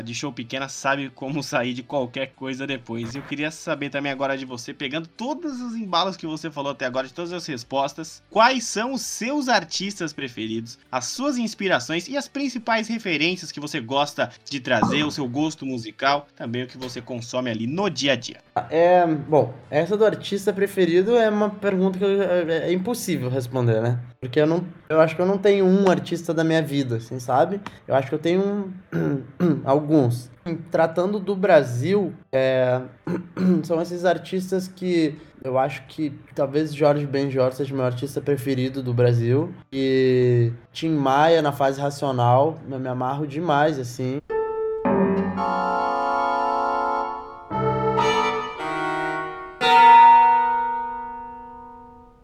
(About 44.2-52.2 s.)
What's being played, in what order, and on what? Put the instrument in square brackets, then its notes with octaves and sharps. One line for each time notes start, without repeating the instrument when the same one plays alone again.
[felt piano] A4
F#2 G3
[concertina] B3 C#4 F4 A4 C#6 F6
[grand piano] C2 [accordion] A4
[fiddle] B3 D5 [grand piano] A#5 B5 D#6
[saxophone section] D#3 E4 A#4 [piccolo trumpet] F#4
[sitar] B3 A#4